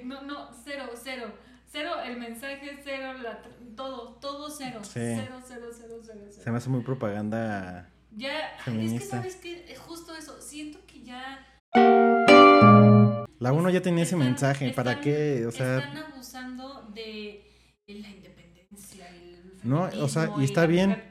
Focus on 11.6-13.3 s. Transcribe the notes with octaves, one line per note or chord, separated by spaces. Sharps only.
A#3 G4 F5 F#5
B3 D4 G4 D5
A#2 G#3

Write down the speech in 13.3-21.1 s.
La uno ya tenía ese mensaje. ¿Para están- qué? O sea, Están abusando de la independencia, el No, o sea, y está bien.